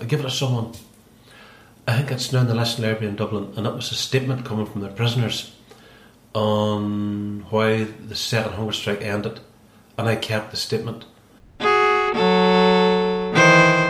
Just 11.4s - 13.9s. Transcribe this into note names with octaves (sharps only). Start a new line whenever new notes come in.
F#4 G#4
F#3 A4
D#3 E3 C5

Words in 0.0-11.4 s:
give it to someone. I think it's now in the National Library in Dublin, and it was a statement coming from the prisoners on why the second hunger strike ended. And I kept the statement,